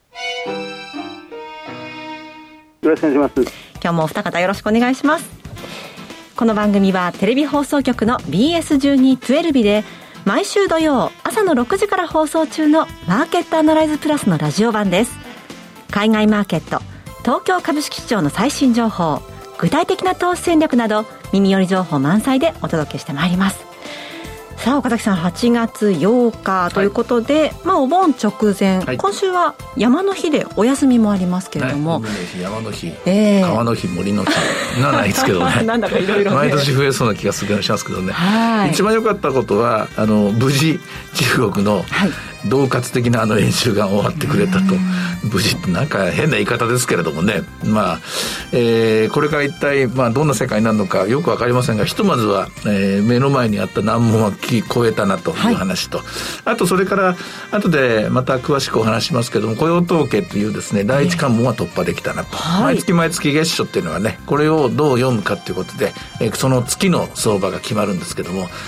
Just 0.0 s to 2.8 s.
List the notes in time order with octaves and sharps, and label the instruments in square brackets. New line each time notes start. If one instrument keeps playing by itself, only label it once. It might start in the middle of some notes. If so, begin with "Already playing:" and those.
[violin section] B4 F5 F#5
[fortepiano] D#3 G3 B4 [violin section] G5 E6
[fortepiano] D4 D#4 F4
[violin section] D#4 [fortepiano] A#4
[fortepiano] B2 D#3 E5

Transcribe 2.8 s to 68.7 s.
よろしくお願いします。今日もお二方よろしくお願いします。この番組はテレビ放送局の BS1212 で 毎週土曜朝の6時から放送中のマーケットアナライズプラスのラジオ版です。海外マーケット東京株式市場の最新情報具体的な投資戦略など耳寄り情報満載でお届けしてまいります。さあ岡崎さん8月8日ということで、はい、まあお盆直前、はい、今週は山の日でお休みもありますけれども、ね、山の日、えー、川の日森の日。なないですけどねなんだかいろいろ、毎年増えそうな気がするしますけどね、はい、一番良かったことはあの無事中国の、はい恫喝的なあの演習が終わってくれたと。無事なんか変な言い方ですけれどもね。まあ、えー、これから一体、まあ、どんな世界になるのかよくわかりませんがひとまずは、えー、目の前にあった難問は聞こえたなという話と、はい、あとそれから後でまた詳しくお話しますけども雇用統計というですね第一関門は突破できたなと、はい、毎月毎月月初っていうのはねこれをどう読むかということで、えー、その月の相場が決まるんですけども